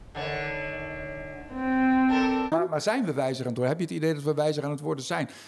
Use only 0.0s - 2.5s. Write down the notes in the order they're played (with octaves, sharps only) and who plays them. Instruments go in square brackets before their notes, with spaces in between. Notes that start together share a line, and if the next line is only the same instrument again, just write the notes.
[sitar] D3 D#3 C#5
[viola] C4
[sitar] D4 A4 A#4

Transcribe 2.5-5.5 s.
Maar, maar zijn we wijzer aan het worden? Heb je het idee dat we wijzer aan het worden zijn?